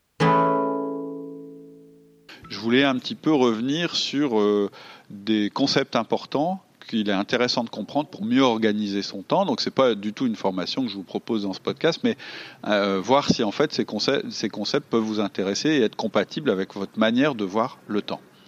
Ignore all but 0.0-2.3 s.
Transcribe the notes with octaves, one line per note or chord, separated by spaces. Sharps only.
E3 A3 C#4 G#4